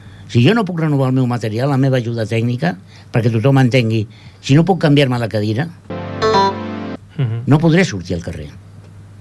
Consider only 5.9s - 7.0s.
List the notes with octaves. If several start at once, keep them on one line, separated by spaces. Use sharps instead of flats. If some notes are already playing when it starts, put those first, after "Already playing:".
Already playing: G2 D3 F3 A3 C4
A3
G3